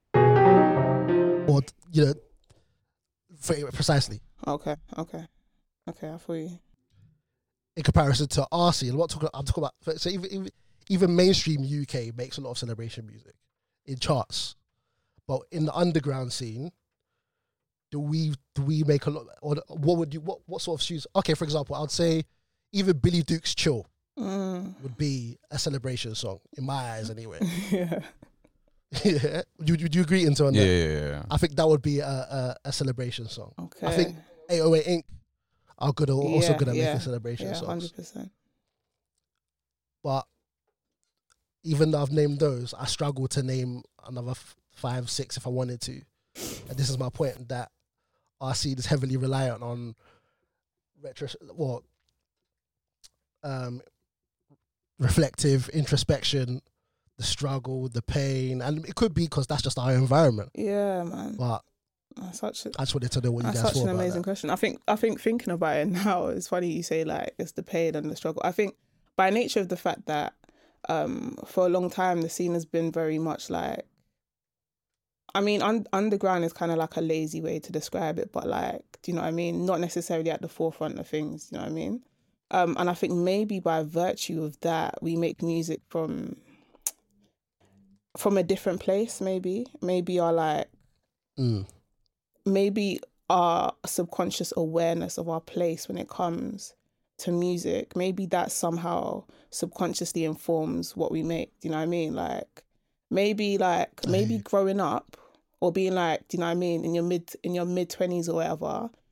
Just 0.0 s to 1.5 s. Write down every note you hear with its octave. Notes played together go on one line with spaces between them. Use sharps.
B2 G#4
G4
F#3
D#4
C3
F3